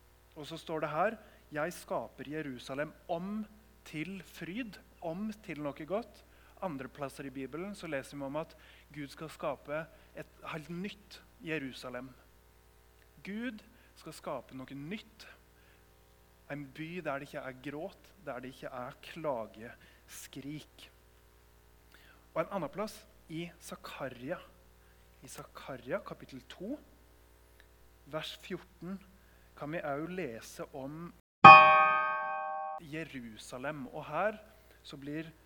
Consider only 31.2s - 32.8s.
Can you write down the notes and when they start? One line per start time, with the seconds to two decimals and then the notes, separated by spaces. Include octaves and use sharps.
31.44 D#5 G5 A5 C#6 D#6